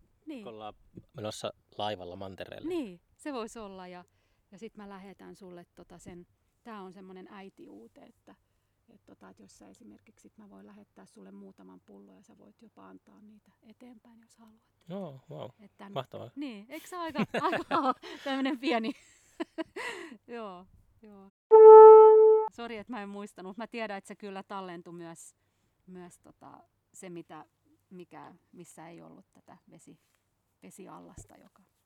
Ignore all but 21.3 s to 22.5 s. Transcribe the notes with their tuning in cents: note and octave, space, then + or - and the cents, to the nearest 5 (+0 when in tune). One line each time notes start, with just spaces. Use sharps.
A4 -15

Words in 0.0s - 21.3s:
niin, kun ollaan menossa laivalla mantereelle. niin, se voisi olla. Ja, ja sitten mä lähetän sulle tota sen, tämä on semmoinen äitiuute, että et tota, et jos sä esimerkiksi, sit mä voin lähettää sulle muutaman pullon ja sä voit jopa antaa niitä eteenpäin, jos haluat. Joo, wow. Että Mahtavaa. Niin, eikö se aika, aika tämmöinen pieni... joo, joo.